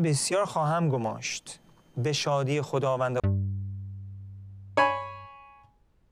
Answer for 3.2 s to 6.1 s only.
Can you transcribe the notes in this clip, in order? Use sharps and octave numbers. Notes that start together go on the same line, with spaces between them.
G2
C#5 G#5 B5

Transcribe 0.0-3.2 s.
بسیار خواهم گماشت. به شادی خداوند